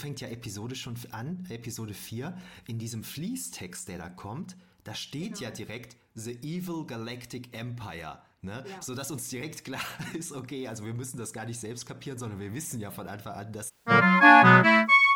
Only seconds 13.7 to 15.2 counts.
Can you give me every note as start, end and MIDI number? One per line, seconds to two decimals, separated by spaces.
13.88 14.00 46
13.88 14.00 50
13.88 14.00 54
13.88 14.00 55
13.88 14.00 58
14.01 14.15 54
14.01 14.15 65
14.20 14.41 58
14.20 14.41 62
14.20 14.41 73
14.20 14.41 80
14.43 14.57 47
14.43 14.57 54
14.43 14.57 56
14.43 14.57 59
14.63 14.80 57
14.63 14.80 64
14.89 15.11 85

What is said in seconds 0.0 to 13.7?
fängt ja Episode schon an, Episode 4, in diesem Fließtext, der da kommt, da steht genau. ja direkt The Evil Galactic Empire. Ne? Ja. So dass uns direkt klar ist, okay, also wir müssen das gar nicht selbst kapieren, sondern wir wissen ja von Anfang an, das